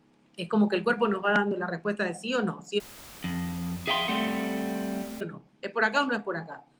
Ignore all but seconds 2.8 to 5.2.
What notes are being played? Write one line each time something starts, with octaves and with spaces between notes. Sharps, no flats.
F2
G#4 E5 F5 G5 A#5 C6
G3 A3 C4 A4 F#5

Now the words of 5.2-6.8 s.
o no. ¿Es por acá o no es por acá?